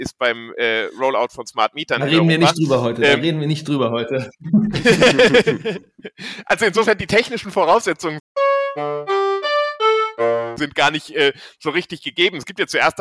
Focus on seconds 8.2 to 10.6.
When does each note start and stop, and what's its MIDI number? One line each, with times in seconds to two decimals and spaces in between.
8.36 8.67 73
8.77 8.99 50
9.08 9.35 67
9.43 9.70 74
9.80 10.07 69
10.19 10.50 46